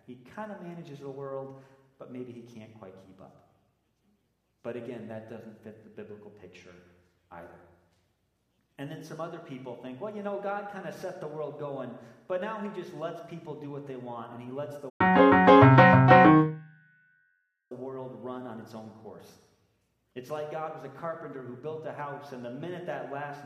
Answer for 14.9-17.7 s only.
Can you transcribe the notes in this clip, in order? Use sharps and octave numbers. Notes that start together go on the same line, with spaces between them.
F#3
C#4 G#4 C5
F#3
C#4 G#4 C5
C3
F#3 C4 F#4
C3
F#3 C4 F#4
D#3